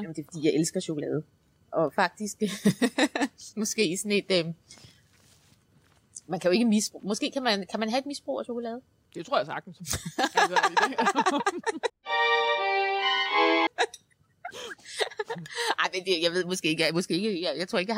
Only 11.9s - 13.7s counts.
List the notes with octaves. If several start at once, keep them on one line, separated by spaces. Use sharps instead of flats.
A#4 D5 G5 A#5 D6 A#6
G4
B5 C6 F#6 A#6
E4 G#4 B4 A5 C6 C#6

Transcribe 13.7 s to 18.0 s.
Ej, men det, jeg ved måske ikke, jeg, måske ikke jeg, jeg tror ikke, jeg